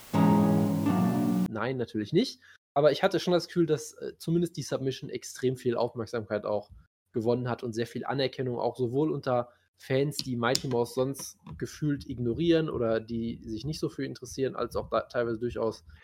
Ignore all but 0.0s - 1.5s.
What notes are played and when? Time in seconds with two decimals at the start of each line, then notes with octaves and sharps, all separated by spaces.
0.13 G#2 E3 G#3 C#4 A#5
0.86 F#3 A#3 D4